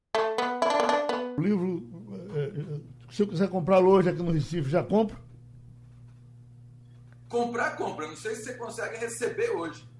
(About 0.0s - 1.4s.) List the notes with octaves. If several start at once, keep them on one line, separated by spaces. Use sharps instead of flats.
A3
B3
E4
D4
B3
D4
B3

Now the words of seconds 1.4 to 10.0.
livro, é, é, se eu quiser comprá-lo hoje aqui no Recife, já compro? Comprar, compra. Não sei se você consegue receber hoje.